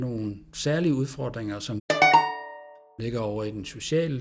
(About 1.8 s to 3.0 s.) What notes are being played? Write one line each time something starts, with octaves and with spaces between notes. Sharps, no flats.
D5
F#5
A#5